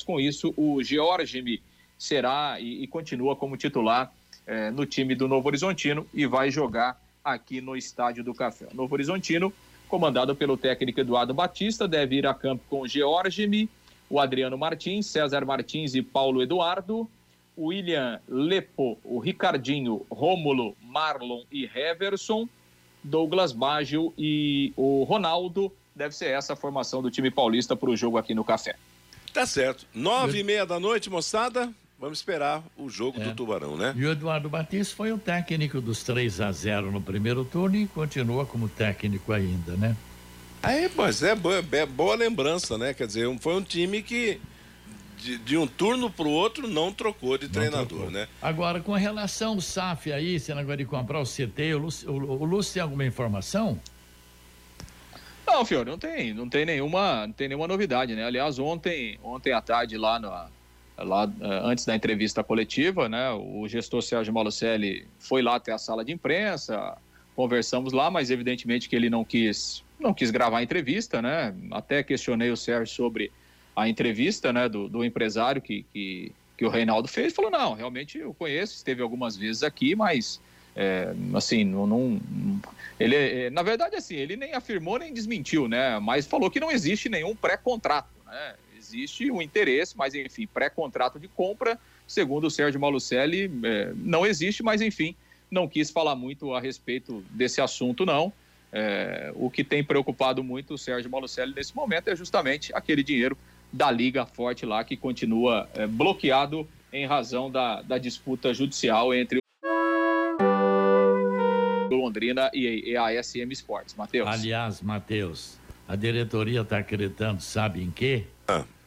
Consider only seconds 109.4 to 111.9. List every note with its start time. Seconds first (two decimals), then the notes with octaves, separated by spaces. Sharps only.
109.64 E4 C#5
110.39 G3 D4 B4
111.39 A#4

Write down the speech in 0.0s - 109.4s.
Com isso, o Georgimi será e, e continua como titular eh, no time do Novo Horizontino e vai jogar aqui no Estádio do Café. Novo Horizontino, comandado pelo técnico Eduardo Batista, deve ir a campo com Georgimi, o Adriano Martins, César Martins e Paulo Eduardo, William Lepo, o Ricardinho, Rômulo, Marlon e Heverson, Douglas Baggio e o Ronaldo. Deve ser essa a formação do time paulista para o jogo aqui no Café. Tá certo. Nove e meia da noite, moçada. Vamos esperar o jogo É. do Tubarão, né? E o Eduardo Batista foi o técnico dos 3 a 0 no primeiro turno e continua como técnico ainda, né? Aí, mas é boa, é boa lembrança, né? Quer dizer, foi um time que de, de um turno pro outro não trocou de treinador, trocou. né? Agora, com relação ao SAF aí, esse negócio de comprar o CT, o Lúcio, o, o Lúcio tem alguma informação? Não, Fiore, não tem, não tem nenhuma, não tem nenhuma novidade, né? Aliás, ontem, ontem à tarde lá na lá eh, antes da entrevista coletiva, né, o gestor Sérgio Malucelli foi lá até a sala de imprensa, conversamos lá, mas evidentemente que ele não quis, não quis gravar a entrevista, né? Até questionei o Sérgio sobre a entrevista, né, do, do empresário que, que, que o Reinaldo fez, falou não, realmente eu conheço, esteve algumas vezes aqui, mas é, assim, não, não- ele, é, na verdade, assim, ele nem afirmou nem desmentiu, né? Mas falou que não existe nenhum pré-contrato, né? Existe um interesse, mas enfim, pré-contrato de compra, segundo o Sérgio Malucelli, é, não existe, mas enfim, não quis falar muito a respeito desse assunto, não. É, o que tem preocupado muito o Sérgio Malucelli nesse momento é justamente aquele dinheiro da Liga Forte lá que continua é, bloqueado em razão da, da disputa judicial entre